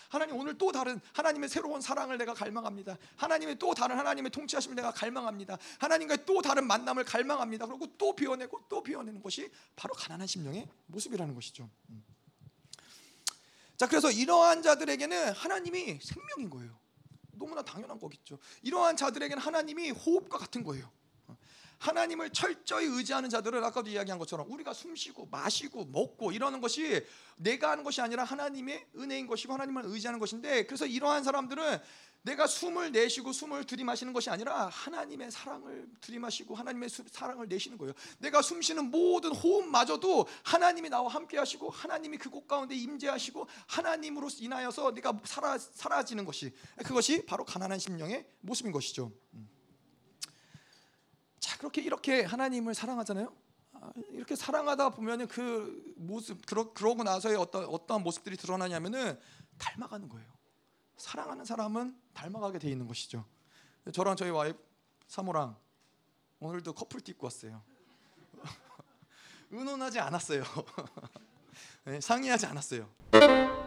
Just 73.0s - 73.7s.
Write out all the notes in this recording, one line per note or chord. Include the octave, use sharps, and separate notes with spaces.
A2
D4
C4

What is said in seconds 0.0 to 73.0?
하나님 오늘 또 다른 하나님의 새로운 사랑을 내가 갈망합니다. 하나님의 또 다른 하나님의 통치하심을 내가 갈망합니다. 하나님과의 또 다른 만남을 갈망합니다. 그리고 또 비워내고 또 비워내는 것이 바로 가난한 심령의 모습이라는 것이죠. 음. 자, 그래서 이러한 자들에게는 하나님이 생명인 거예요. 너무나 당연한 거겠죠. 이러한 자들에게는 하나님이 호흡과 같은 거예요. 하나님을 철저히 의지하는 자들은 아까도 이야기한 것처럼 우리가 숨쉬고 마시고 먹고 이러는 것이 내가 하는 것이 아니라 하나님의 은혜인 것이고 하나님을 의지하는 것인데 그래서 이러한 사람들은 내가 숨을 내쉬고 숨을 들이마시는 것이 아니라 하나님의 사랑을 들이마시고 하나님의 사랑을 내쉬는 거예요. 내가 숨쉬는 모든 호흡마저도 하나님이 나와 함께 하시고 하나님이 그곳 가운데 임재하시고 하나님으로 인하여서 내가 사라, 사라지는 것이 그것이 바로 가난한 심령의 모습인 것이죠. 음. 자, 그렇게 이렇게 하나님을 사랑하잖아요. 아, 이렇게 사랑하다 보면은 그 모습 그러, 그러고 나서의 어떤 어떤 모습들이 드러나냐면은 닮아가는 거예요. 사랑하는 사람은 닮아가게 돼 있는 것이죠. 저랑 저희 와이프 사모랑 오늘도 커플티 입고 왔어요. 의논하지 않았어요. 네, 상의하지 않았어요.